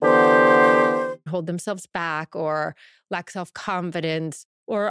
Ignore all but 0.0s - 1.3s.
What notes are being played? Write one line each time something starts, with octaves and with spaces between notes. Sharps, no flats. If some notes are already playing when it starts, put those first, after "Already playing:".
D3 E3 B3 G4 C5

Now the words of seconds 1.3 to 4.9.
hold themselves back or lack self confidence or